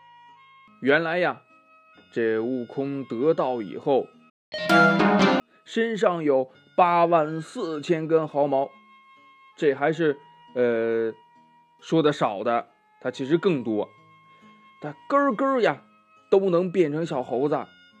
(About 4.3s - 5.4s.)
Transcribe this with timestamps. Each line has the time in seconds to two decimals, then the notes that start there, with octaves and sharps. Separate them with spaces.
4.54 F3 D#5
4.69 E3 G3 F5
4.99 G#3 D#4 F#4
5.19 G3 C4 D4 F4 C5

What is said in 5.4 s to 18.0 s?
身上有八万四千根毫毛，这还是呃说的少的，他其实更多。它根根呀，都能变成小猴子。